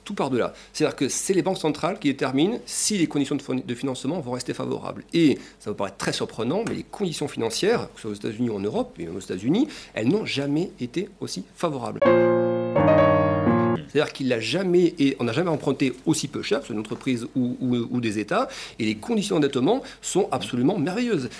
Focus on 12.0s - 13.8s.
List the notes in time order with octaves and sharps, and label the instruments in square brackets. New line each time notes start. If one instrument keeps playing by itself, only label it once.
[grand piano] C#5
A#2 F3 C5
G2 D#3 C#5
D#5
C#5
A#2 F3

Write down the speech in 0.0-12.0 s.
Tout part de là. C'est-à-dire que c'est les banques centrales qui déterminent si les conditions de financement vont rester favorables. Et ça va paraître très surprenant, mais les conditions financières, que ce soit aux États-Unis ou en Europe, et aux États-Unis, elles n'ont jamais été aussi favorables.